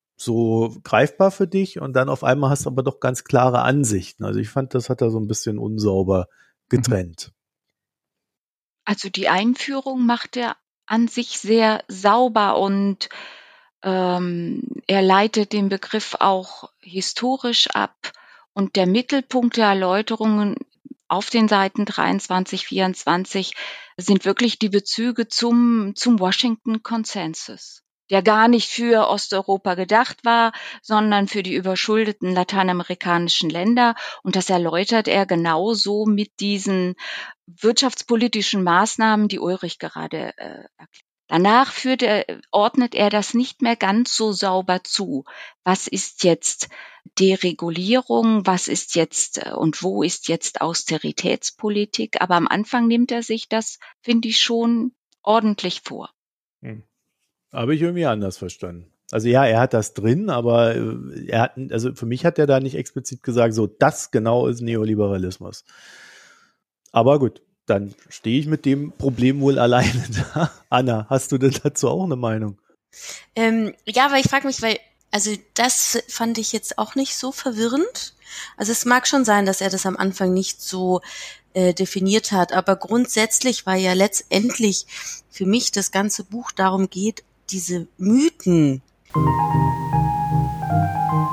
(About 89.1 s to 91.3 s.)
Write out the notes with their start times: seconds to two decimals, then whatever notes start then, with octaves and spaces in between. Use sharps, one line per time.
89.14 F2 C3 D#3 C6
89.27 A#5
89.39 G#5
89.51 F2 C3 D#3 A#5
89.92 C#2 C3 D#3 G#5
90.31 C#2 C3 D#3
90.62 G5
90.70 G2 D#3 F5
90.83 G5
90.95 G#5
91.09 D#3 C6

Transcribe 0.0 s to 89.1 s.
so greifbar für dich und dann auf einmal hast du aber doch ganz klare Ansichten. Also ich fand, das hat er so ein bisschen unsauber getrennt. Also die Einführung macht er an sich sehr sauber und ähm, er leitet den Begriff auch historisch ab. Und der Mittelpunkt der Erläuterungen auf den Seiten 23, 24 sind wirklich die Bezüge zum, zum Washington Consensus der gar nicht für Osteuropa gedacht war, sondern für die überschuldeten lateinamerikanischen Länder. Und das erläutert er genauso mit diesen wirtschaftspolitischen Maßnahmen, die Ulrich gerade äh, erklärt. Danach führt er, ordnet er das nicht mehr ganz so sauber zu. Was ist jetzt Deregulierung? Was ist jetzt äh, und wo ist jetzt Austeritätspolitik? Aber am Anfang nimmt er sich das, finde ich, schon ordentlich vor. Hm. Habe ich irgendwie anders verstanden. Also ja, er hat das drin, aber äh, er hat, also für mich hat er da nicht explizit gesagt, so das genau ist Neoliberalismus. Aber gut, dann stehe ich mit dem Problem wohl alleine da. Anna, hast du denn dazu auch eine Meinung? Ähm, ja, weil ich frage mich, weil, also das fand ich jetzt auch nicht so verwirrend. Also es mag schon sein, dass er das am Anfang nicht so äh, definiert hat, aber grundsätzlich war ja letztendlich für mich das ganze Buch darum geht, diese Mythen